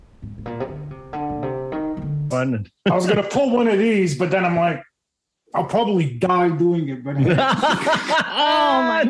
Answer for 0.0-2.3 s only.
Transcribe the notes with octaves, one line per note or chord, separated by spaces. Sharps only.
G#2
G#2
A#2
C3
D3
C3
D3
A#2
C3
D#3
D#3
D3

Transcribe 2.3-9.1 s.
fun. I was going to pull one of these, but then I'm like, I'll probably die doing it. But oh my